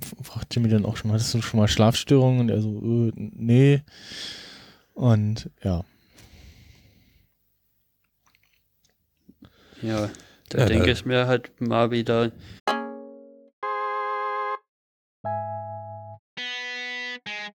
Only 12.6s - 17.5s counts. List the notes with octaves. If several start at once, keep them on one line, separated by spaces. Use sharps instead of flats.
A#3 C#4 G#4
G#4 C5
G#2 E5 G#5
B3
G#3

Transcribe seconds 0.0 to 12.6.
fragt Jimmy dann auch schon, hattest du schon mal Schlafstörungen? Und er so, äh, nee. Und ja. Ja, da ja, denke ich mir halt mal wieder.